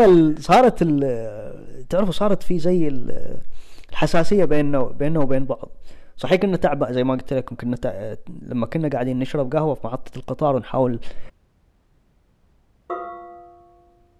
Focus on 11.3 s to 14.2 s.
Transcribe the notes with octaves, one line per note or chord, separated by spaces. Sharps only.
F4 B4 F5 C#6 D#6 E6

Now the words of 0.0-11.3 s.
ال... صارت ال... تعرفوا صارت في زي الحساسية بيننا بيننا وبين بعض. صحيح كنا تعبان زي ما قلت لكم كنا تع... لما كنا قاعدين نشرب قهوة في محطة القطار ونحاول